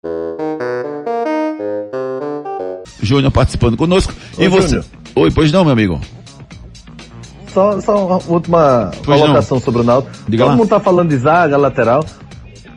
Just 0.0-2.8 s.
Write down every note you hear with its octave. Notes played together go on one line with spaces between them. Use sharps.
E2
D#3
B2
D3
A#3
D#4
G#2
C3
D3
G4
F#2